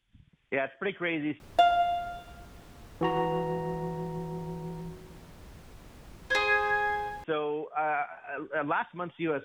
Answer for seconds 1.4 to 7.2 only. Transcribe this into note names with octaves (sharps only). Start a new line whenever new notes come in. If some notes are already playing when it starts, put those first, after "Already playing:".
F5
E3 F#4 A#5
G#4 C5 G#6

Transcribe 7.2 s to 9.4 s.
So uh, uh, last month's U.S.